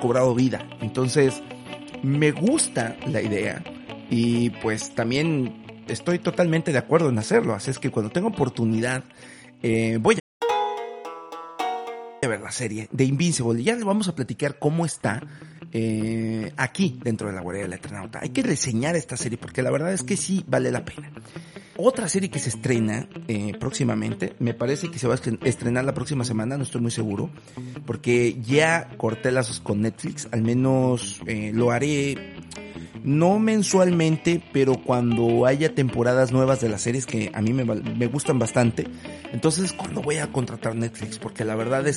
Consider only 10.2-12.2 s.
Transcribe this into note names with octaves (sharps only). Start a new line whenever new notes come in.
A#4
A#3 G#4 B4
A#3
E3
E3
A#3 F#4 A#4
A#3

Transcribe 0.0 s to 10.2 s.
cobrado vida. Entonces, me gusta la idea y pues también estoy totalmente de acuerdo en hacerlo. Así es que cuando tenga oportunidad eh, voy